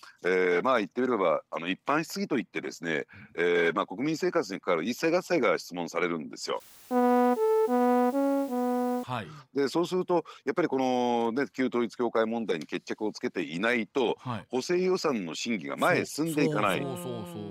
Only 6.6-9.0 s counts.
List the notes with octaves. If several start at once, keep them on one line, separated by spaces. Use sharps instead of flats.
B3
A4
B3
C#4
B3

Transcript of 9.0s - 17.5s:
はい、でそうするとやっぱりこの、ね、旧統一教会問題に決着をつけていないと、はい、補正予算の審議が前へ進んでいかない。